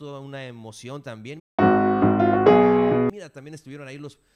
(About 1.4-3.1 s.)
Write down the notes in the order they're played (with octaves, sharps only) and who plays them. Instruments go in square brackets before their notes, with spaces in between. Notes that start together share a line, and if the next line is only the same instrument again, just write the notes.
[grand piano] G#1 G#2 F#4
G#1 G#2
F4
F#4
B1 B2 G#4
B2